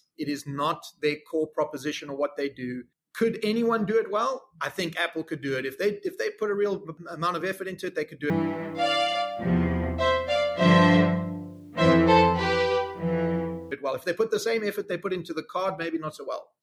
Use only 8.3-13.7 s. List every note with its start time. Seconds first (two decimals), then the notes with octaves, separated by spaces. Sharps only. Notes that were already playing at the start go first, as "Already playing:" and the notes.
Already playing: G2 E3
8.80 D5 F5
9.39 E2 C3 F3
9.99 C5 E5
10.28 D5 F5
10.58 G2 D3 F3 C5 E5
11.77 F2 E3 C5 E5
12.07 A4 C5
12.37 G4 B4
12.96 F2 E3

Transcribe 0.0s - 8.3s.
It is not their core proposition or what they do. Could anyone do it well? I think Apple could do it. If they if they put a real amount of effort into it, they could do